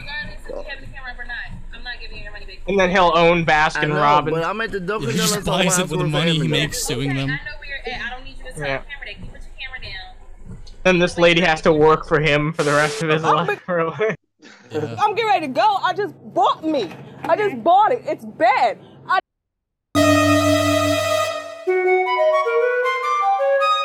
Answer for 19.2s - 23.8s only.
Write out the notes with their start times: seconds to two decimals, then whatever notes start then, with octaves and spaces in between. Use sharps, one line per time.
19.95 G2 D4 D#5 E5 D#6
21.67 F#4
21.86 F#5
22.06 B5
22.18 D#5
22.32 C#6
22.45 A#4
22.60 B4
22.84 C6
23.03 D6
23.22 G5
23.39 C#5
23.60 D#6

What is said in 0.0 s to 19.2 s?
regardless if you have the camera up or not. I'm not giving you your money back. and then he'll own Baskin know, Robbins. but I'm at the Dunkin' He just buys it with the money he makes suing okay, them. I know where you're at. I don't need you to tell Yeah. the camera that. You put your camera down. Then this lady has to work for him for the rest of his life. Yeah. I'm getting ready to go. I just bought me. I just bought it. It's bad. I